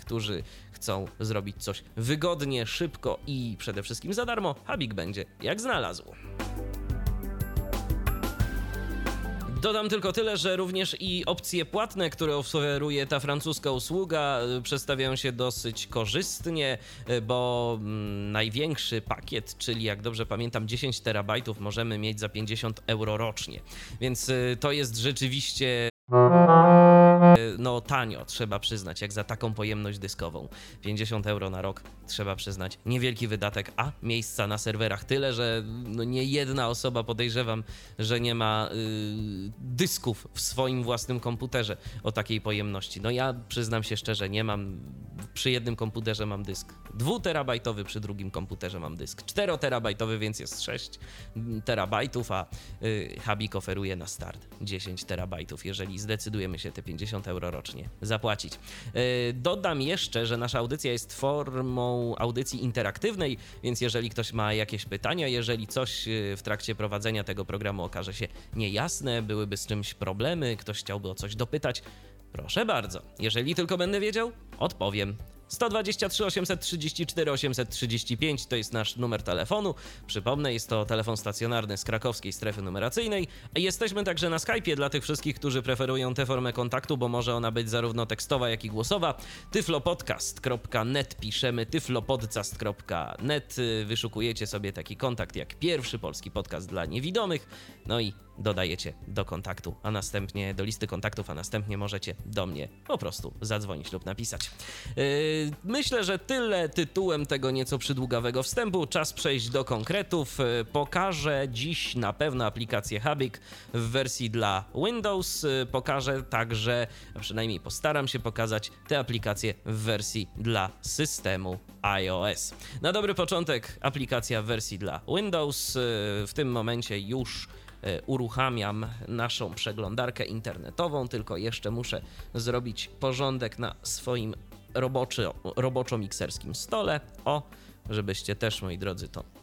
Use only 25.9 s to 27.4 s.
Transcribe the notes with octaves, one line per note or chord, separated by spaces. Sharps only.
B2
F3
E3
F3
F3